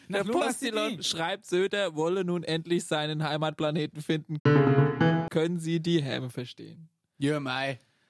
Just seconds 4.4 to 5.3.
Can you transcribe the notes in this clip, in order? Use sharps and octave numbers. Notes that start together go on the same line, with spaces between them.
D3
C#3
C#3
D3
E3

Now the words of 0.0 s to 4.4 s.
der City. schreibt, Söder wolle nun endlich seinen Heimatplaneten finden.